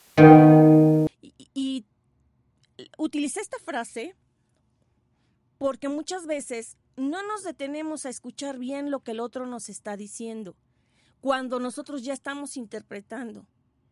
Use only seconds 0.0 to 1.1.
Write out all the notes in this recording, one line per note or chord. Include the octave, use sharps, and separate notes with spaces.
D#3 B3 D#4